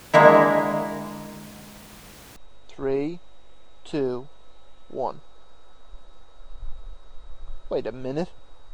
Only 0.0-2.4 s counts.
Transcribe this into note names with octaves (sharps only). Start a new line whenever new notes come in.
D3 G#3 A#3 E4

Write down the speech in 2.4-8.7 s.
3, 2, 1. Wait a minute.